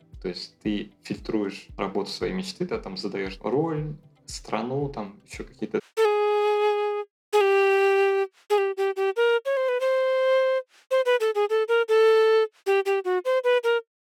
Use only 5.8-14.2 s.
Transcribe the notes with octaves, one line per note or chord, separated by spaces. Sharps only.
A4
G#4
G#4
G4
G#4
G4
G4
G4
A#4
C#5
C5
B4
C5
C5
B4
A4
G#4
A4
A#4
A4
G4
G4
F#4
C5
B4
A#4